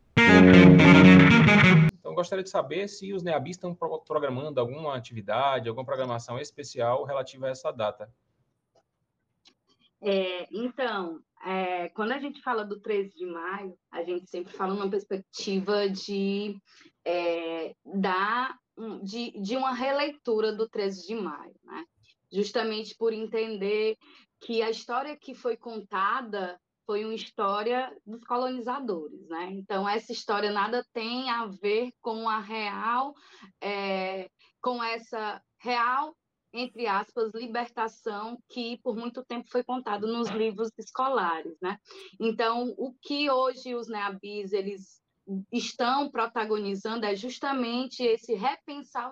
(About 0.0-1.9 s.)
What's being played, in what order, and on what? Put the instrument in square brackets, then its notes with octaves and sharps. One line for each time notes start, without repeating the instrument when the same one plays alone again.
[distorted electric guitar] A#3
[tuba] F#2 [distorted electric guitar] G#3
[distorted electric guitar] F3
[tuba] F#2 [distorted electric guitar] D#3
[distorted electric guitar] F3
D#3
F#3
A#3
G#3
F#3